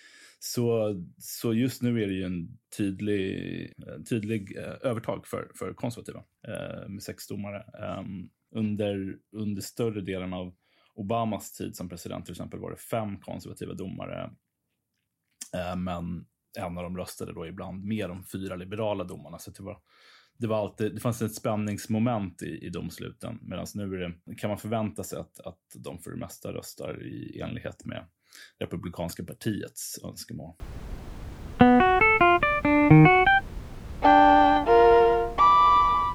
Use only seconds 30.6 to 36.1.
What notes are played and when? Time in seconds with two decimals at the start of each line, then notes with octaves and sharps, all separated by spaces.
31.61 B3
31.80 F#4
32.01 A4
32.21 F4
32.43 D5
32.65 D4
32.91 D#3
33.05 F#4
33.26 G5
34.03 D4 G5
34.67 F4 A#4
35.38 B5 D6